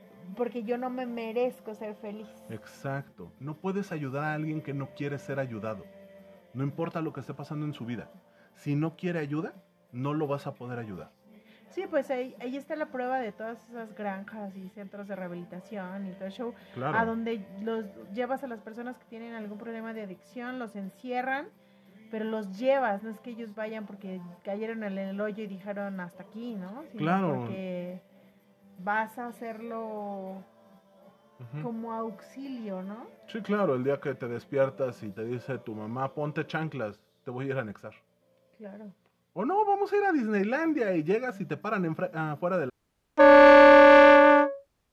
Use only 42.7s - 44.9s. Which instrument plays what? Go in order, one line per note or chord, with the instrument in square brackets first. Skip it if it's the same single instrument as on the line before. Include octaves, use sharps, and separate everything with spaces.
[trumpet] D4 [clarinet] C#5